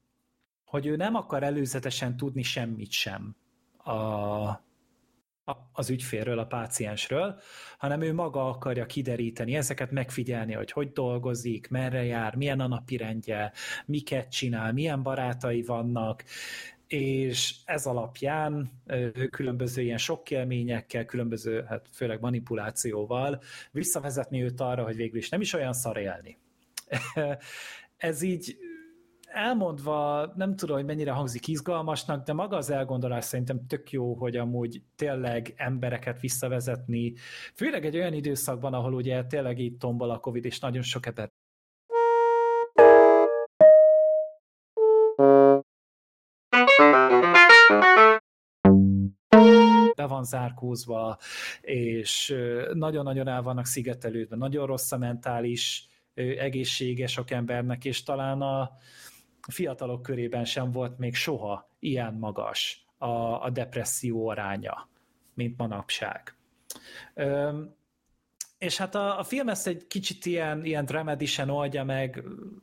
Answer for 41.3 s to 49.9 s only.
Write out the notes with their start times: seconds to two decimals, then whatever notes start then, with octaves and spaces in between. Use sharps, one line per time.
41.92 A#4
42.78 E4 G#4 A#4 D5 G#5
43.61 D#5
44.78 A4
45.19 C#3
46.54 B3
46.68 C#5
46.79 D3
46.93 C3
47.11 B2
47.23 F3
47.35 F4
47.50 A#4
47.70 G#2
47.82 F#4
47.97 A3
48.65 G2
49.33 A3 A#4